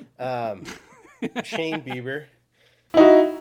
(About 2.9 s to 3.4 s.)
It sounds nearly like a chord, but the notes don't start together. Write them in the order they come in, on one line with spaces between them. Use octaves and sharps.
E4 D#4 F#4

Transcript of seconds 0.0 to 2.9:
Um, Shane Bieber.